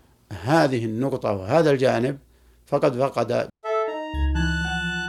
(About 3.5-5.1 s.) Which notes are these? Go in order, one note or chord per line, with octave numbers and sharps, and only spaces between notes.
A4 E5
D#4 A#5
C#2 G#6
E3 A5 F#6
F3 F#5